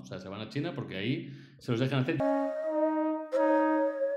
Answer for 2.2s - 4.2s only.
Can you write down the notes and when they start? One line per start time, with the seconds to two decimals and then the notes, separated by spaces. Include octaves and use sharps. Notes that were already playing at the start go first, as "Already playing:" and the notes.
Already playing: C#4 D#5
2.67 D#4
3.32 C5
3.37 D#4 C#5